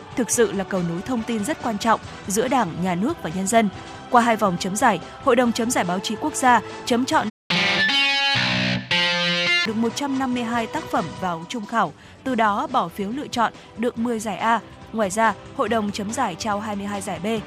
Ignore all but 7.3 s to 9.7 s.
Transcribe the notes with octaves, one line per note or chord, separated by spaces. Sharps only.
F3 G3
C#4
B1
F3
F4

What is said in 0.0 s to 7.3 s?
thực sự là cầu nối thông tin rất quan trọng giữa Đảng, Nhà nước và nhân dân. Qua hai vòng chấm giải, Hội đồng chấm giải báo chí quốc gia chấm chọn